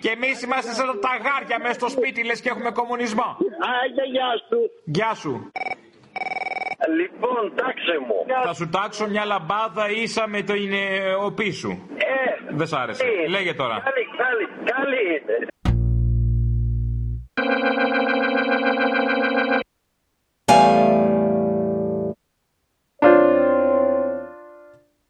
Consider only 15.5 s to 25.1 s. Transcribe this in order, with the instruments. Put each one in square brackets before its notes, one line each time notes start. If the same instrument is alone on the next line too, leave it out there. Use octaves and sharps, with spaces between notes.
[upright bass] A#1 A#2
[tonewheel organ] A#3 C4 C#4 B4 C5 G5
[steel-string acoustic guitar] E2 A2 G3 A3 F5 G#5
[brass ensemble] E2 C4 C#5 [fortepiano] D4 F4 C5